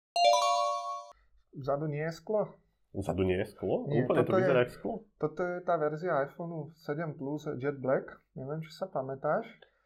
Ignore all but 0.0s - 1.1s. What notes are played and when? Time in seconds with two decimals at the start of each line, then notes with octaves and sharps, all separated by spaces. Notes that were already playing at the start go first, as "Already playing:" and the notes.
0.16 F5
0.25 D5
0.33 B5
0.42 C#6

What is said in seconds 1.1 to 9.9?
Vzadu nie je sklo? Vzadu nie je sklo? Nie, Úplne to vyzerá je, sklo. Toto je tá verzia iPhone 7 Plus Jet Black. Neviem, či sa pamätáš.